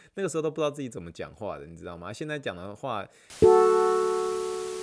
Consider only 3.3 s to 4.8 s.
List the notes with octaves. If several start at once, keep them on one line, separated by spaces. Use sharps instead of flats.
F#4 A4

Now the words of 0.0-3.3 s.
那个时候都不知道自己怎么讲话的，你知道吗？现在讲的话。